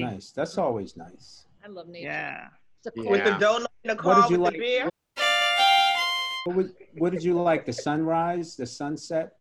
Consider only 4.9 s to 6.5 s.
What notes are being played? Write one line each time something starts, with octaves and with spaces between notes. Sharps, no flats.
D5 F5
G5
C6